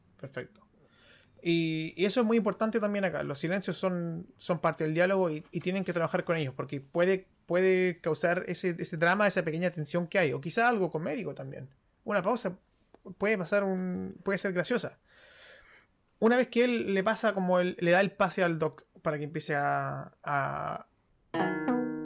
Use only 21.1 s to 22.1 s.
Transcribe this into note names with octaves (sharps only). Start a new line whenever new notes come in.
E3
D#3 F#3
B3